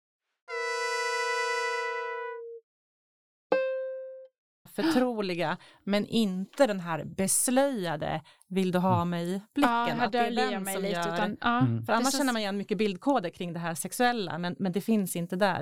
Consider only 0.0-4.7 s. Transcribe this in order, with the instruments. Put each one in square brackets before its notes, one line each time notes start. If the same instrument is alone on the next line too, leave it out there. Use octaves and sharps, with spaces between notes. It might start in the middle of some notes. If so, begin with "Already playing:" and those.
[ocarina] A#4 [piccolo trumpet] B4 [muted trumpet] E5
[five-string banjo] C5